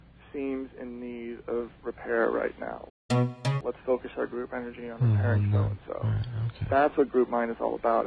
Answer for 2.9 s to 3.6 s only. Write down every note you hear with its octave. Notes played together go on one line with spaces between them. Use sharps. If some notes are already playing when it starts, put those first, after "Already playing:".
B2 B3
C#3 C#4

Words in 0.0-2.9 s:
seems in need of repair right now.